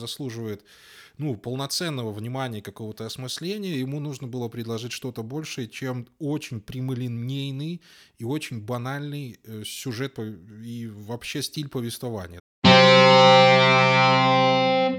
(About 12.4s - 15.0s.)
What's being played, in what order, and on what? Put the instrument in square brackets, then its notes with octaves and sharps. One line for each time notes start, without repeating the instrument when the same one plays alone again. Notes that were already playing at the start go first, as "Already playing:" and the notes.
[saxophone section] C3 [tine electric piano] F#3 [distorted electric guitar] C4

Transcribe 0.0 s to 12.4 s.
заслуживает ну, полноценного внимания, какого-то осмысления, ему нужно было предложить что-то большее, чем очень прямолинейный и очень банальный э, сюжет и вообще стиль повествования.